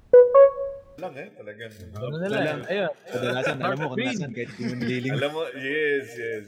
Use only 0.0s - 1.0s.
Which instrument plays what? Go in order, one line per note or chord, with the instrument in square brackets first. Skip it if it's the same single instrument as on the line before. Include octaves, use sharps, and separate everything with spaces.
[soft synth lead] B4
C#5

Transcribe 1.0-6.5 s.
lang eh. Talagang, Ano nila? lang. Ayun. Kadalasan, alam mo, kadalasan kahit hindi mo nililing. alam mo, yes, yes,